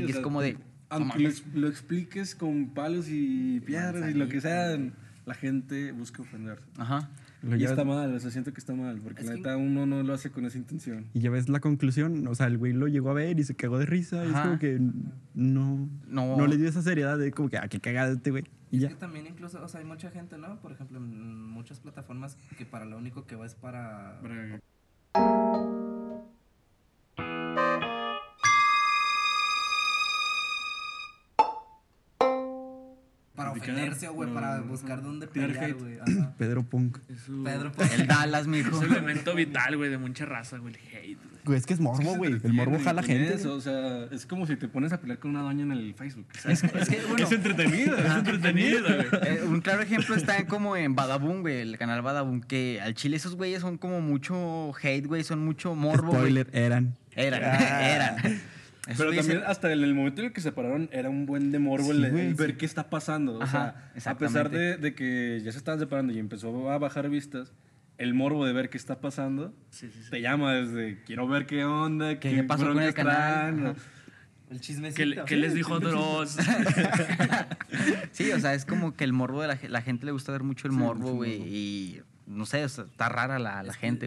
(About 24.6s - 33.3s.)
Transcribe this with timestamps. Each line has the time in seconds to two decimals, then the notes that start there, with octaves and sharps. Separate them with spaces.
25.15 G3 G#3 A#3 E5 G#5 A#5
25.54 D#5
27.19 E3 B3 G#4
27.57 C5 D5 D#5
27.82 A#3 G#4 D5
28.44 D6 D#6 G#6 C7
31.39 A5
32.21 C4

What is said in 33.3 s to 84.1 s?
para ofenderse, güey, para buscar dónde pelear, güey. Pedro Punk. Su- Pedro, pues, El Dallas, mijo. Es el elemento vital, güey, de mucha raza, güey, el hate. güey. Güey, es que es morbo, güey. El morbo jala gente. Eso, o sea, es como si te pones a pelear con una doña en el Facebook. Es, es que, bueno, es entretenido, es entretenido, güey. eh, un claro ejemplo está en como en Badaboom, güey, el canal Badaboom, que al chile esos güeyes son como mucho hate, güey, son mucho morbo, güey. Spoiler, eran. Eran, Ah. eran. Esos Pero también eran- hasta en el momento en el que se separaron era un buen de morbo el, Sí, el ver sí. qué está pasando. O Ajá, sea, a pesar de, de que ya se estaban separando y empezó a bajar vistas, el morbo de ver qué está pasando Sí, sí, sí. te llama desde quiero ver qué onda, ¿Qué pasó con el canal? el chismecito. ¿Qué, le- qué les dijo Dross? Sí, o sea, es como que el morbo de la, la gente le gusta ver mucho el Sí, morbo, güey, y no sé, o sea, está rara la, la gente,